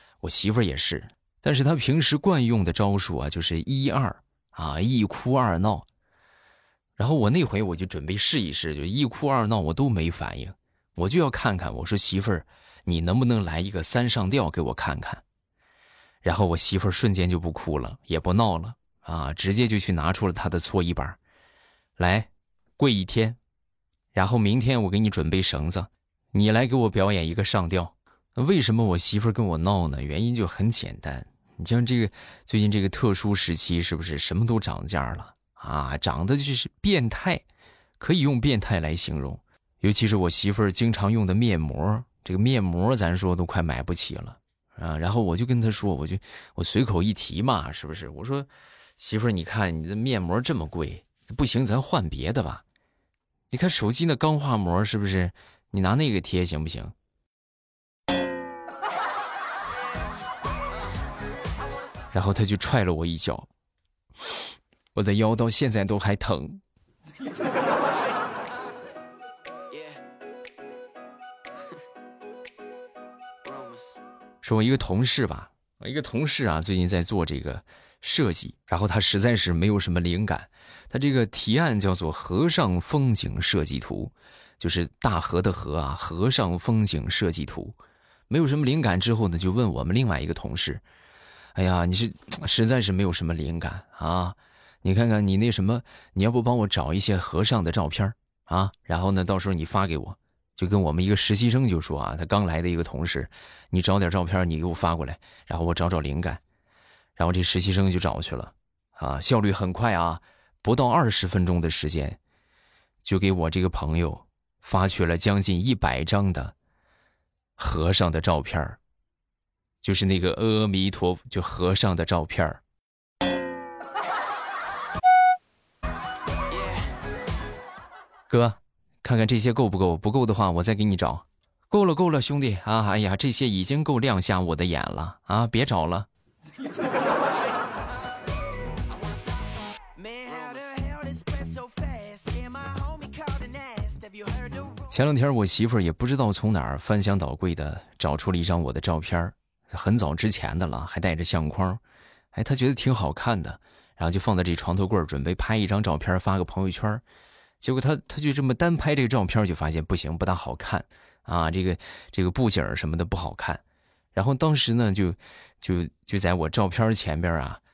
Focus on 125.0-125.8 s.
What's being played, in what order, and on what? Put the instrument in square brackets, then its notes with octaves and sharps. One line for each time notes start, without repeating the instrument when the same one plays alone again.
[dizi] F#5